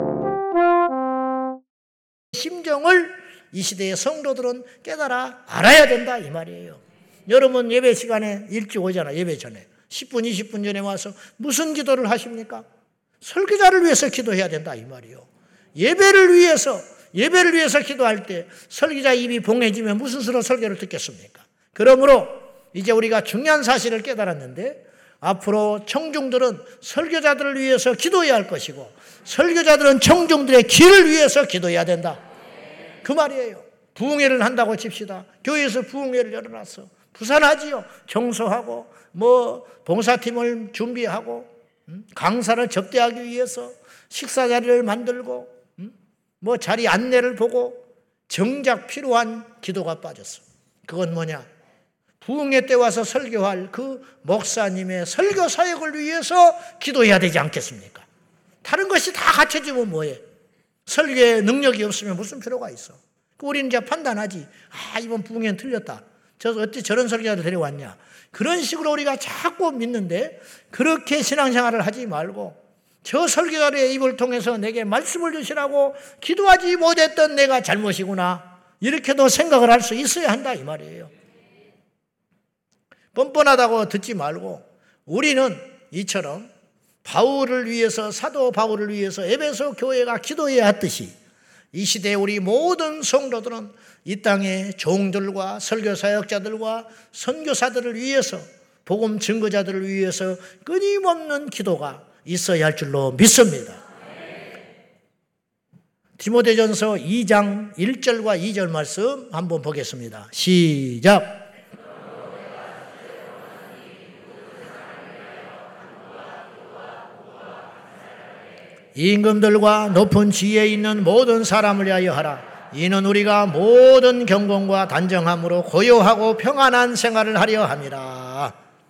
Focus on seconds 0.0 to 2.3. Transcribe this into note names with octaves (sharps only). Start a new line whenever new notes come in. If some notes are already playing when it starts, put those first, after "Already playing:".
Already playing: D2 C3 F3
G4
F4
C4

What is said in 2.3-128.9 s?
심정을 이 시대의 성도들은 깨달아 알아야 된다 이 말이에요. 여러분 예배 시간에 일찍 오잖아 예배 전에 10분 20분 전에 와서 무슨 기도를 하십니까? 설교자를 위해서 기도해야 된다 이 말이요. 예배를 위해서 예배를 위해서 기도할 때 설교자 입이 봉해지면 무슨 수로 설교를 듣겠습니까? 그러므로 이제 우리가 중요한 사실을 깨달았는데 앞으로 청중들은 설교자들을 위해서 기도해야 할 것이고 설교자들은 청중들의 길을 위해서 기도해야 된다. 그 말이에요. 부흥회를 한다고 칩시다. 교회에서 부흥회를 열어놨어. 부산하지요. 청소하고 뭐 봉사팀을 준비하고 강사를 접대하기 위해서 식사 자리를 만들고 뭐 자리 안내를 보고 정작 필요한 기도가 빠졌어. 그건 뭐냐? 부흥회 때 와서 설교할 그 목사님의 설교 사역을 위해서 기도해야 되지 않겠습니까? 다른 것이 다 갖춰지면 뭐해? 설교에 능력이 없으면 무슨 필요가 있어? 그 우리는 이제 판단하지. 아, 이번 부흥회는 틀렸다. 저 어째 저런 설교자를 데려왔냐? 그런 식으로 우리가 자꾸 믿는데 그렇게 신앙생활을 하지 말고 저 설교자의 입을 통해서 내게 말씀을 주시라고 기도하지 못했던 내가 잘못이구나. 이렇게도 생각을 할 수 있어야 한다 이 말이에요. 뻔뻔하다고 듣지 말고 우리는 이처럼 바울을 위해서 사도 바울을 위해서 에베소 교회가 기도해야 했듯이 이 시대에 우리 모든 성도들은 이 땅의 종들과 설교 사역자들과 선교사들을 위해서 복음 증거자들을 위해서 끊임없는 기도가 있어야 할 줄로 믿습니다. 디모데전서 2장 1절과 2절 말씀 한번 보겠습니다. 시작. 임금들과 높은 지혜에 있는 모든 사람을 위하여 하라. 이는 우리가 모든 경건과 단정함으로 고요하고 평안한 생활을 하려 함이라.